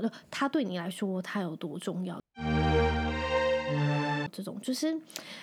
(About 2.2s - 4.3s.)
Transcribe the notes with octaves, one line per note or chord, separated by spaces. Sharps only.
D#2 A#3 G5
C5 A#5
D3 A5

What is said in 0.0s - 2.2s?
就他对你来说，他有多重要？